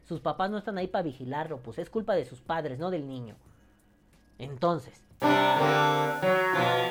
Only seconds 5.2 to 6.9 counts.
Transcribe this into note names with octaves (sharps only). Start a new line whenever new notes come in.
C3 G3 D4
D3 A#3 C4
F#3
B2 F3 F4